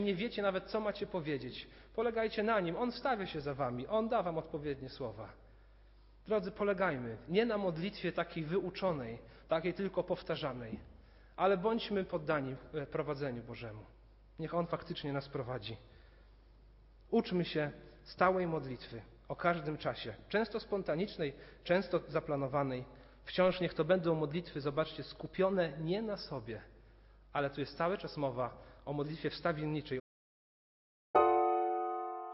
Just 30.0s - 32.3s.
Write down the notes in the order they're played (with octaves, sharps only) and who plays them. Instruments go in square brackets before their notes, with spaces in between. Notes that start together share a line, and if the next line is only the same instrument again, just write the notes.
[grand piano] F4 A4 D5 F#5 C6 D#6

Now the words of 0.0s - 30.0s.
nie wiecie nawet, co macie powiedzieć, polegajcie na nim. On stawia się za wami, on da wam odpowiednie słowa. Drodzy, polegajmy nie na modlitwie takiej wyuczonej, takiej tylko powtarzanej, ale bądźmy poddani e, prowadzeniu Bożemu. Niech On faktycznie nas prowadzi. Uczmy się stałej modlitwy o każdym czasie, często spontanicznej, często zaplanowanej. Wciąż niech to będą modlitwy, zobaczcie, skupione nie na sobie, ale tu jest cały czas mowa o modlitwie wstawienniczej